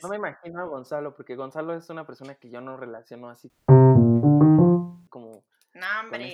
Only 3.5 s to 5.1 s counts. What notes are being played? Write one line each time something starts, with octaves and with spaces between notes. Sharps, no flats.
C3
A#2
D3
D#3
F3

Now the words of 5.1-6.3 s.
como no, hombre.